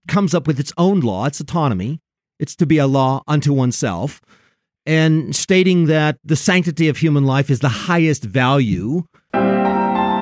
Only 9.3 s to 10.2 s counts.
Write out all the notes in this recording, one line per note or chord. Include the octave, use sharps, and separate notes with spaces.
A#2 G3 C4 E5 G5
G5 A#5
A5 C6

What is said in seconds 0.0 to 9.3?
comes up with its own law, its autonomy. It's to be a law unto oneself, and stating that the sanctity of human life is the highest value,